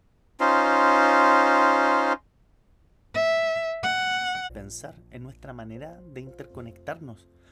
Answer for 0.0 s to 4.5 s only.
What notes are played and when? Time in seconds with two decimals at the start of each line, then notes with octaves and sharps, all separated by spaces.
0.40 C#4 D#4 F4 C5
3.15 E5
3.83 F#5